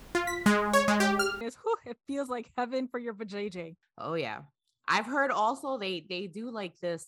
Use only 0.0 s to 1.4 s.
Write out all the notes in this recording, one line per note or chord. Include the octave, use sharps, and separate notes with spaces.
F4
B6
G#3
C#5
G#3
G4
F6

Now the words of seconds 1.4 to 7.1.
it's whew, it feels like heaven for your vajayjay. Oh yeah. I've heard also they they do like this.